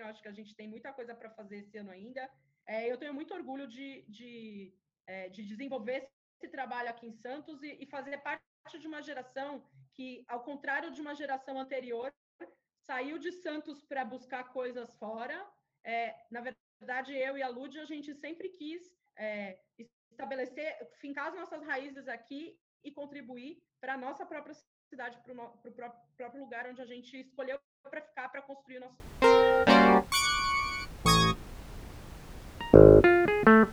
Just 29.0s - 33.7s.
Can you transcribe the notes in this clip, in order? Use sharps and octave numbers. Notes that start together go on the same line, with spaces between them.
C4 A#4
G3 A#3 C#4 F#4 C5 D5
C#6 D6 F#6 C#7 D7
A1 C#6 D#6 G#6 A#6
A#5
G#1
F4
G#4
A3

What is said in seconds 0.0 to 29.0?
Eu acho que a gente tem muita coisa para fazer esse ano ainda. É, eu tenho muito orgulho de, de, é, de desenvolver esse trabalho aqui em Santos e, e fazer parte de uma geração que, ao contrário de uma geração anterior, saiu de Santos para buscar coisas fora. É, na verdade, eu e a Lud, a gente sempre quis é, estabelecer, fincar as nossas raízes aqui e contribuir para a nossa própria cidade, para o próprio lugar onde a gente escolheu para ficar, para construir o nosso